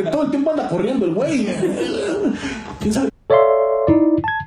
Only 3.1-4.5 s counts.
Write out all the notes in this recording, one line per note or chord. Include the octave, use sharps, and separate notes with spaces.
A4 C#5 D5 E5 F5 C6
D#4 E4 D5
A5 G#6